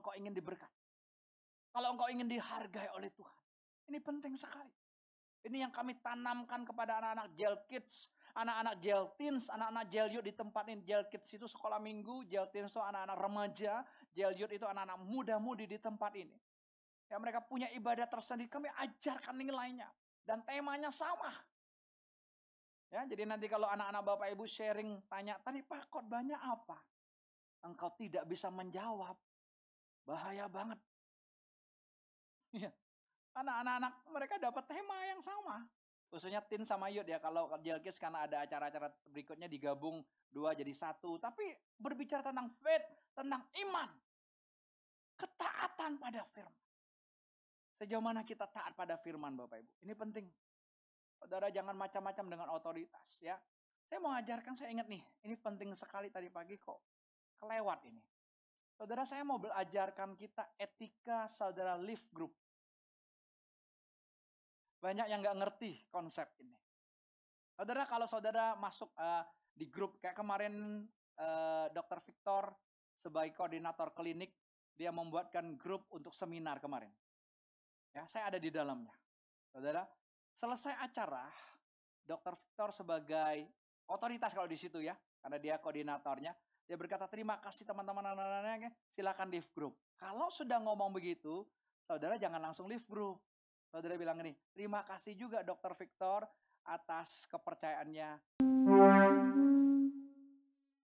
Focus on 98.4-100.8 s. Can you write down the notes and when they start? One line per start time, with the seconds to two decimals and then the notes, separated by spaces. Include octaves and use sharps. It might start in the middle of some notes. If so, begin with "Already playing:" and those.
Already playing: C4
98.66 G3
99.08 C#4
99.20 C4
99.33 C#4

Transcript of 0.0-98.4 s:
engkau ingin diberkati. Kalau engkau ingin dihargai oleh Tuhan. Ini penting sekali. Ini yang kami tanamkan kepada anak-anak jail kids, anak-anak jail teens, anak-anak jail youth ini. Jail kids itu sekolah minggu, jail teens itu anak-anak remaja, jail youth itu anak-anak muda-mudi di tempat ini. Ya mereka punya ibadah tersendiri, kami ajarkan nilainya. Dan temanya sama. Ya, jadi nanti kalau anak-anak Bapak Ibu sharing tanya, tadi Pak khotbahnya apa? Engkau tidak bisa menjawab. Bahaya banget. Ya, anak-anak mereka dapat tema yang sama. Khususnya Tin sama Yud ya. Kalau Jelkis karena ada acara-acara berikutnya digabung dua jadi satu. Tapi berbicara tentang faith, tentang iman. Ketaatan pada firman. Sejauh mana kita taat pada firman Bapak Ibu. Ini penting. Saudara jangan macam-macam dengan otoritas ya. Saya mau ajarkan, saya ingat nih. Ini penting sekali tadi pagi kok. Kelewat ini. Saudara saya mau belajarkan kita etika saudara live group. Banyak yang nggak ngerti konsep ini. Saudara, kalau saudara masuk uh, di grup kayak kemarin uh, Dr. Victor sebagai koordinator klinik, dia membuatkan grup untuk seminar kemarin. Ya, saya ada di dalamnya. Saudara, selesai acara, Dr. Victor sebagai otoritas kalau di situ ya, karena dia koordinatornya, dia berkata terima kasih teman-teman anak-anaknya, silakan live group. Kalau sudah ngomong begitu, saudara jangan langsung live group. Saudara bilang ini, terima kasih juga Dokter Victor atas kepercayaannya.